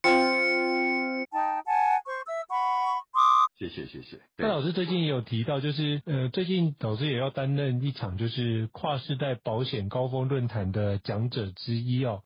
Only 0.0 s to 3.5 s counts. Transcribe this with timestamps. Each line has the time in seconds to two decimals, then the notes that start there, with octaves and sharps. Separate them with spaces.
0.04 C4 F4 C#7
1.33 D#4 G5 A5
1.66 F#5 G#5 A5
2.06 C5 C#6
2.27 E5 E6
2.49 F#5 B5 C#6
3.15 C6 D6 D#6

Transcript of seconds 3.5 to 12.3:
谢谢谢谢。那老师最近也有提到，就是呃，最近老师也要担任一场就是跨世代保险高峰论坛的讲者之一哦。